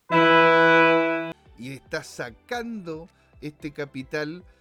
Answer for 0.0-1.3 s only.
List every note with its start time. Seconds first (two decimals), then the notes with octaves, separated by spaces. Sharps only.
0.12 E3 E4 B4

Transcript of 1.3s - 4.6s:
y está sacando este capital